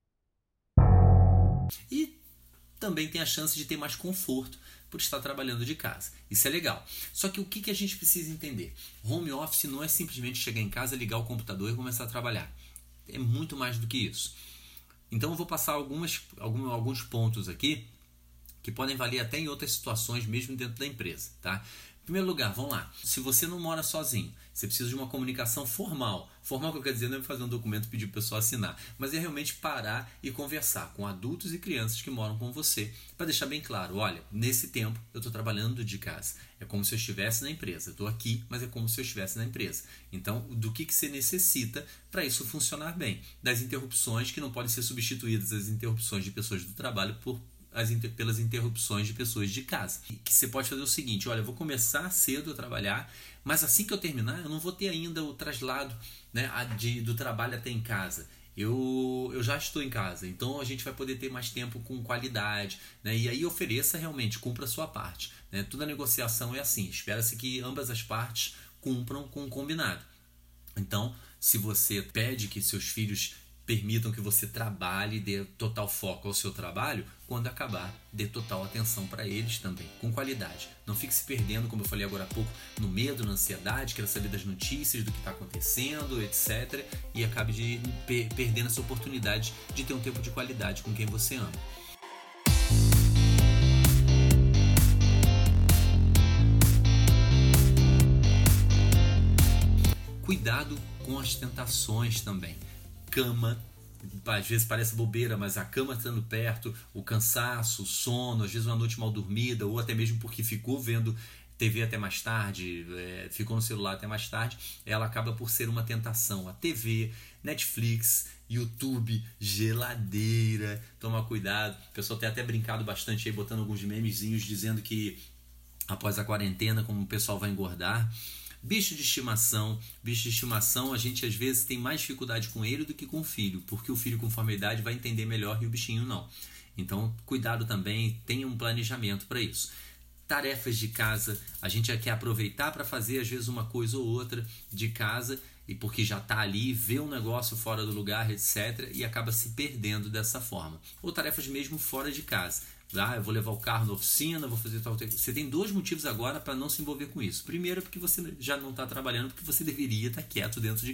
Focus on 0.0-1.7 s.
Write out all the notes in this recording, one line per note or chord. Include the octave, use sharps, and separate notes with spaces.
F1 F#2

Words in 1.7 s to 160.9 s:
E também tem a chance de ter mais conforto, por estar trabalhando de casa. Isso é legal. Só que o que, que a gente precisa entender? Home office não é simplesmente chegar em casa, ligar o computador e começar a trabalhar. É muito mais do que isso. Então eu vou passar algumas, alguns, alguns pontos aqui que podem valer até em outras situações, mesmo dentro da empresa. Tá? Primeiro lugar, vamos lá. Se você não mora sozinho, você precisa de uma comunicação formal. Formal que eu quero dizer não é fazer um documento e pedir para o pessoal assinar, mas é realmente parar e conversar com adultos e crianças que moram com você, para deixar bem claro, olha, nesse tempo eu estou trabalhando de casa. É como se eu estivesse na empresa. Estou aqui, mas é como se eu estivesse na empresa. Então, do que, que você necessita para isso funcionar bem? Das interrupções que não podem ser substituídas, as interrupções de pessoas do trabalho por as inter, pelas interrupções de pessoas de casa. E que você pode fazer o seguinte: olha, eu vou começar cedo a trabalhar, mas assim que eu terminar, eu não vou ter ainda o traslado né, de, do trabalho até em casa. Eu, eu já estou em casa, então a gente vai poder ter mais tempo com qualidade, né? E aí ofereça realmente, cumpra a sua parte. Né? Toda negociação é assim, espera-se que ambas as partes cumpram com o combinado. Então, se você pede que seus filhos permitam que você trabalhe, dê total foco ao seu trabalho, quando acabar, dê total atenção para eles também, com qualidade. Não fique se perdendo, como eu falei agora há pouco, no medo, na ansiedade, queira saber das notícias, do que está acontecendo, etc. E acabe de per perdendo essa oportunidade de ter um tempo de qualidade com quem você ama. Cuidado com as tentações também cama. Às vezes parece bobeira, mas a cama estando perto, o cansaço, o sono, às vezes uma noite mal dormida, ou até mesmo porque ficou vendo TV até mais tarde, é, ficou no celular até mais tarde, ela acaba por ser uma tentação. A TV, Netflix, YouTube, geladeira, toma cuidado. O pessoal tem até brincado bastante aí, botando alguns memezinhos dizendo que após a quarentena, como o pessoal vai engordar. Bicho de estimação. Bicho de estimação, a gente às vezes tem mais dificuldade com ele do que com o filho, porque o filho, conforme a idade, vai entender melhor e o bichinho não. Então, cuidado também, tenha um planejamento para isso. Tarefas de casa, a gente quer aproveitar para fazer às vezes uma coisa ou outra de casa e porque já está ali, vê um negócio fora do lugar, etc., e acaba se perdendo dessa forma. Ou tarefas mesmo fora de casa. Ah, eu vou levar o carro na oficina, vou fazer tal. Você tem dois motivos agora para não se envolver com isso. Primeiro, porque você já não está trabalhando, porque você deveria estar tá quieto dentro de